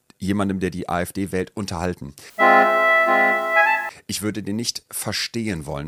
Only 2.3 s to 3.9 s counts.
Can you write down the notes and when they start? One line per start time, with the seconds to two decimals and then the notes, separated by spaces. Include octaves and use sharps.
2.39 G#3 C4 F4 E5
3.07 G#3 C4 F4
3.56 G#5
3.66 A5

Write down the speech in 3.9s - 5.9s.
Ich würde den nicht verstehen wollen.